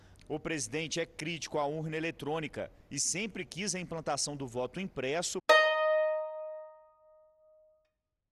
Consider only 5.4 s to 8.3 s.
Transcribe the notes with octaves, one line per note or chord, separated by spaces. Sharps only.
D#5 A#5